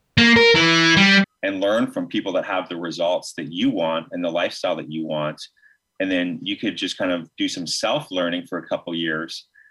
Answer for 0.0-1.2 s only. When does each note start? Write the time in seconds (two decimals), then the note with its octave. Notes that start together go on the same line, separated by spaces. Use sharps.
0.18 A#3
0.36 A#4
0.55 E3
0.97 G3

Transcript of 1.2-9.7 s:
and learn from people that have the results that you want and the lifestyle that you want. And then you could just kind of do some self learning for a couple years.